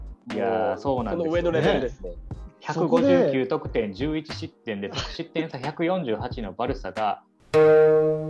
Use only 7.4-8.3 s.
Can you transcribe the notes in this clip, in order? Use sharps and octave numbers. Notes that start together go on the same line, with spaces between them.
D#3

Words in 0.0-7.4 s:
いやそうなんです、ね、上のレベルですね。159得点、11失点で、失点差148のバルサが、